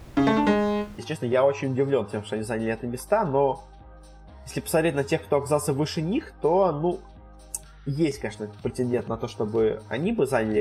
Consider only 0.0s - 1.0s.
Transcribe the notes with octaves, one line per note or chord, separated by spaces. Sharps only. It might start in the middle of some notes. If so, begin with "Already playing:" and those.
C#3
A3
D4
G#3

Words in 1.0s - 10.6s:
И, честно, я очень удивлен тем, что они заняли это места, но если посмотреть на тех, кто оказался выше них, то, ну, есть, конечно, претендент на то, чтобы они бы заняли